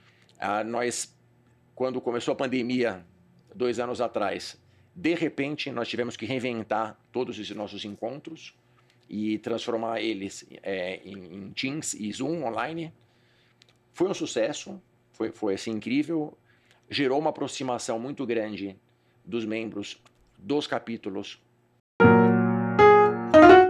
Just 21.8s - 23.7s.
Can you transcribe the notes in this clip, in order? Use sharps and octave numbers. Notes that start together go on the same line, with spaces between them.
A#2 F#3 A#4
G#4
D#4
F4
F#4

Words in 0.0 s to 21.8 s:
Ah, nós quando começou a pandemia, dois anos atrás, de repente nós tivemos que reinventar todos esses nossos encontros e transformar eles é, em, em, Teams e Zoom online. Foi um sucesso, foi, foi assim, incrível, gerou uma aproximação muito grande dos membros dos capítulos